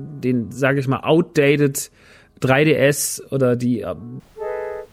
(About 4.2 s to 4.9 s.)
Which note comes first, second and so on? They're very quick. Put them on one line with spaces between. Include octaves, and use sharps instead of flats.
A4 G#4 D#5 B4